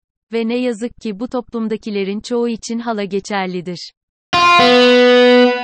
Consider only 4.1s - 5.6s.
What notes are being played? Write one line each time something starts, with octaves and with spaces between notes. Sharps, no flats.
F4
B3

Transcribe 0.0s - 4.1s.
Ve ne yazık ki bu toplumdakilerin çoğu için hala geçerlidir.